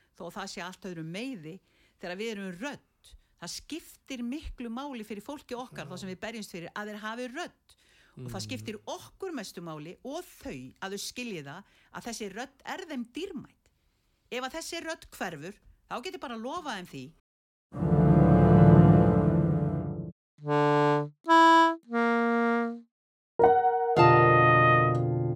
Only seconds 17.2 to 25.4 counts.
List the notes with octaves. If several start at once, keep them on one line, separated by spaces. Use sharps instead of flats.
C#2 F#2 A2 D3 E3 F3
D3
E4
A#3
A#4 F#5
F2 B2 D3 F4 D#5 F5 A5